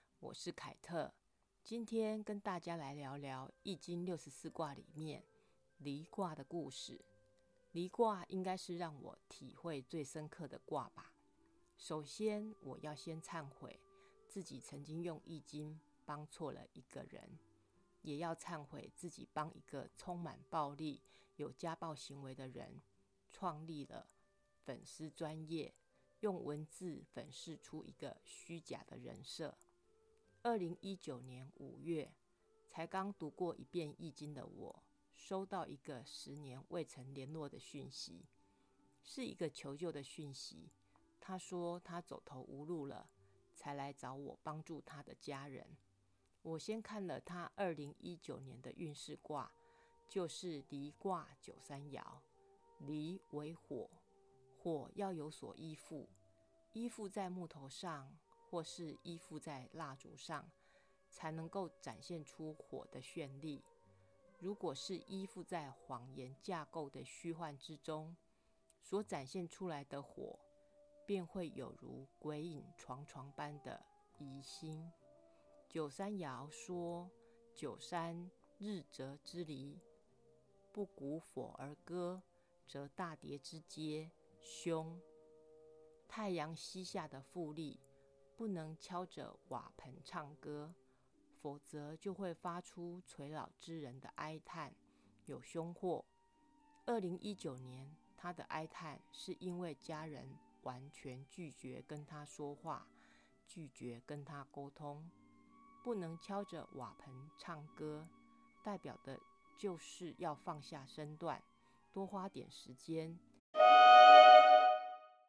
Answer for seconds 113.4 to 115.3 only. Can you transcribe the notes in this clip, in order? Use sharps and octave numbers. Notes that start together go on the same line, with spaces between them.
D#5 F#5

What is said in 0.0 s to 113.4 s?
我是凯特。今天跟大家来聊聊《易经》六十四卦里面离卦的故事。离卦应该是让我体会最深刻的卦吧。首先，我要先忏悔自己曾经用《易经》帮错了一个人，也要忏悔自己帮一个充满暴力、有家暴行为的人创立了。粉丝专业用文字粉饰出一个虚假的人设。二零一九年五月，才刚读过一遍《易经》的我，收到一个十年未曾联络的讯息，是一个求救的讯息。他说他走投无路了，才来找我帮助他的家人。我先看了他二零一九年的运势卦，就是离卦九三爻，离为火。火要有所依附，依附在木头上，或是依附在蜡烛上，才能够展现出火的绚丽。如果是依附在谎言架构的虚幻之中，所展现出来的火，便会有如鬼影幢幢般的疑心。九三爻说：“九三日则之离，不鼓火而歌，则大蝶之阶。”凶，太阳西下的富丽，不能敲着瓦盆唱歌，否则就会发出垂老之人的哀叹，有凶祸。二零一九年，他的哀叹是因为家人完全拒绝跟他说话，拒绝跟他沟通，不能敲着瓦盆唱歌，代表的就是要放下身段，多花点时间。